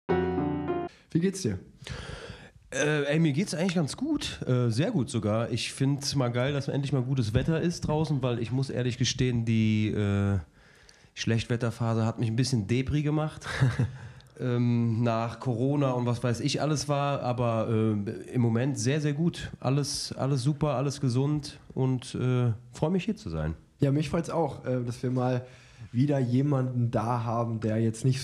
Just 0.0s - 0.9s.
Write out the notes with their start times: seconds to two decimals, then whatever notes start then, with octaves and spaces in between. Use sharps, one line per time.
0.09 F2 F#4
0.38 D3
0.68 F4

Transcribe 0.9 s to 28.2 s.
Wie geht's dir? Äh, ey, mir geht's eigentlich ganz gut, äh, sehr gut sogar. Ich finde es mal geil, dass endlich mal gutes Wetter ist draußen, weil ich muss ehrlich gestehen, die äh, Schlechtwetterphase hat mich ein bisschen depri gemacht. ähm, nach Corona und was weiß ich alles war, aber äh, im Moment sehr, sehr gut. Alles, alles super, alles gesund und äh, freue mich hier zu sein. Ja, mich freut es auch, äh, dass wir mal wieder jemanden da haben, der jetzt nicht